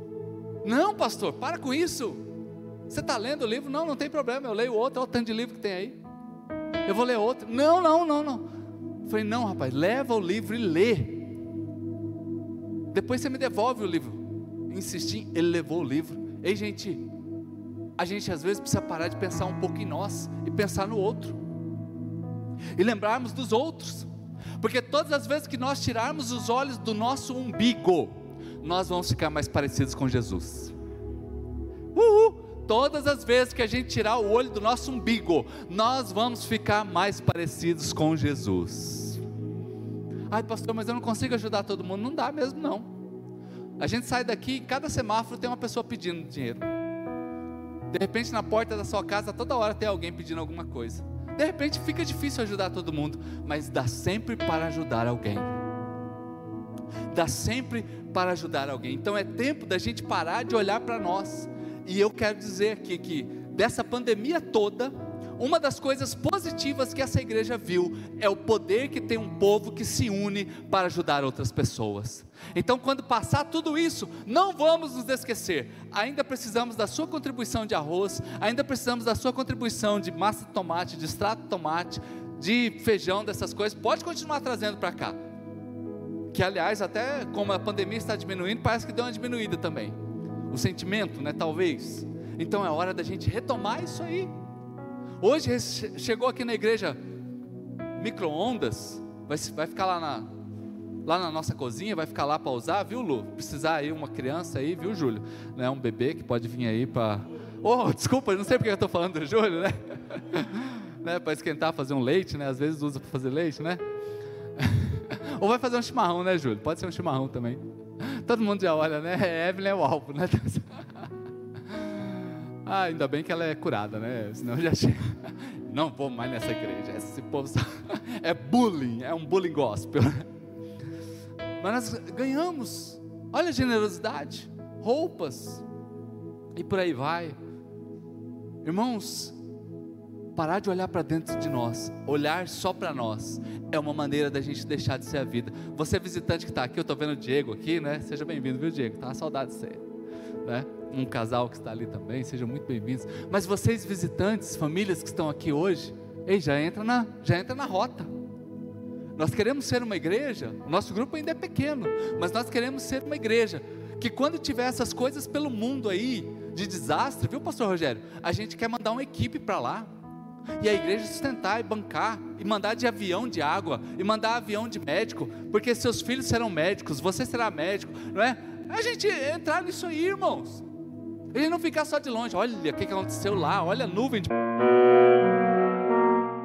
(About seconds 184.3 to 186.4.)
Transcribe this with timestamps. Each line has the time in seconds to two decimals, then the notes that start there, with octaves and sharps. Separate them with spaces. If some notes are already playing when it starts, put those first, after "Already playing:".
Already playing: A#2
184.56 B2
184.89 A#3
185.23 F#3
185.55 B2
185.88 A#3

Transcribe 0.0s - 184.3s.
Não, pastor, para com isso. Você está lendo o livro? Não, não tem problema. Eu leio outro, olha o tanto de livro que tem aí. Eu vou ler outro. Não, não, não, não. Eu falei: Não, rapaz, leva o livro e lê. Depois você me devolve o livro. Insisti, ele levou o livro. Ei, gente, a gente às vezes precisa parar de pensar um pouco em nós e pensar no outro, e lembrarmos dos outros, porque todas as vezes que nós tirarmos os olhos do nosso umbigo, nós vamos ficar mais parecidos com Jesus. Uhul! Todas as vezes que a gente tirar o olho do nosso umbigo, nós vamos ficar mais parecidos com Jesus. Ai, pastor, mas eu não consigo ajudar todo mundo. Não dá mesmo, não. A gente sai daqui e cada semáforo tem uma pessoa pedindo dinheiro. De repente, na porta da sua casa, toda hora tem alguém pedindo alguma coisa. De repente, fica difícil ajudar todo mundo, mas dá sempre para ajudar alguém. Dá sempre para ajudar alguém. Então é tempo da gente parar de olhar para nós. E eu quero dizer aqui que dessa pandemia toda, uma das coisas positivas que essa igreja viu é o poder que tem um povo que se une para ajudar outras pessoas. Então, quando passar tudo isso, não vamos nos esquecer. Ainda precisamos da sua contribuição de arroz, ainda precisamos da sua contribuição de massa de tomate, de extrato de tomate, de feijão, dessas coisas. Pode continuar trazendo para cá. Que, aliás, até como a pandemia está diminuindo, parece que deu uma diminuída também. O sentimento, né? Talvez. Então é hora da gente retomar isso aí. Hoje chegou aqui na igreja micro-ondas, vai, vai ficar lá na, lá na nossa cozinha, vai ficar lá para usar, viu, Lu? Precisar aí uma criança aí, viu, Júlio? Né, um bebê que pode vir aí para. Oh, desculpa, não sei porque eu estou falando do Júlio, né? né para esquentar, fazer um leite, né? Às vezes usa para fazer leite, né? Ou vai fazer um chimarrão, né, Júlio? Pode ser um chimarrão também. Todo mundo já olha, né? É Evelyn é o alvo, né? Ah, ainda bem que ela é curada, né? Senão já tinha. Não vou mais nessa igreja. Esse povo é bullying, é um bullying gospel. Mas nós ganhamos. Olha a generosidade, roupas e por aí vai. Irmãos, parar de olhar para dentro de nós, olhar só para nós, é uma maneira da gente deixar de ser a vida. Você é visitante que está aqui, eu estou vendo o Diego aqui, né? Seja bem-vindo, viu, Diego? Tá saudade de você, né? Um casal que está ali também, sejam muito bem-vindos. Mas vocês visitantes, famílias que estão aqui hoje, ei, já entra na, já entra na rota. Nós queremos ser uma igreja, o nosso grupo ainda é pequeno, mas nós queremos ser uma igreja que quando tiver essas coisas pelo mundo aí, de desastre, viu, pastor Rogério? A gente quer mandar uma equipe para lá. E a igreja sustentar e bancar, e mandar de avião de água, e mandar avião de médico, porque seus filhos serão médicos, você será médico, não é? A gente entrar nisso aí, irmãos. Ele não ficar só de longe, olha o que aconteceu lá, olha a nuvem de